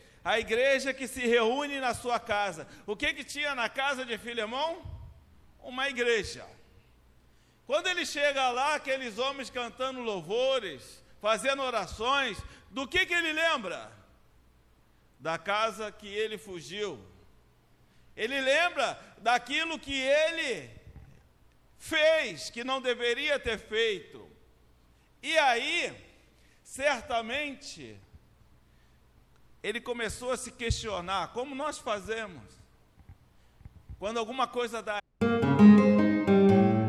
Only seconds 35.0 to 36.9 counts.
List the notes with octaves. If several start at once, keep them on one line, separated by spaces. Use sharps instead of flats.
A#3
C#3
G#3
C5
D#4
G3
A2